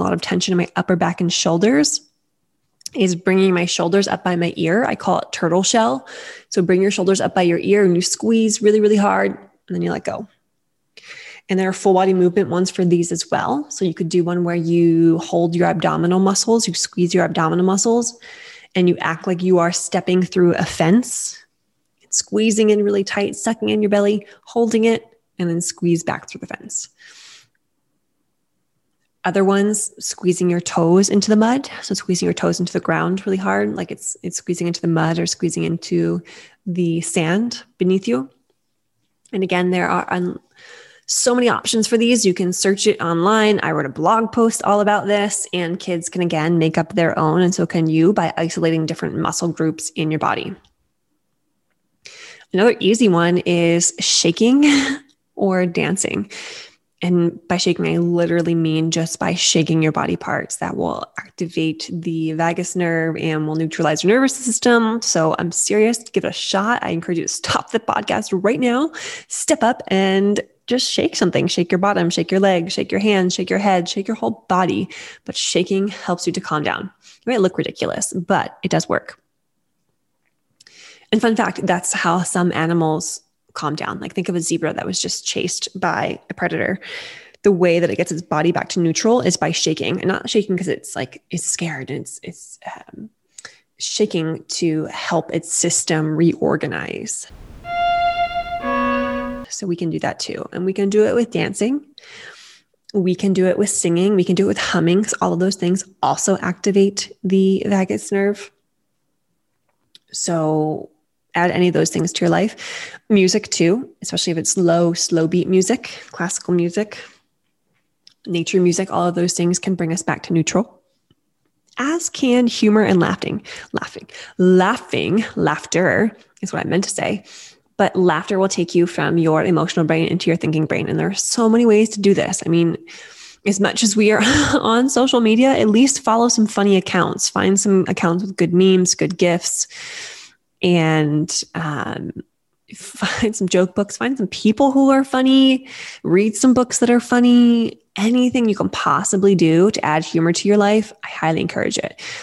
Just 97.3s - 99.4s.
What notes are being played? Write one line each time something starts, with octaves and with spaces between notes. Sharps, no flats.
F5
B3 C#5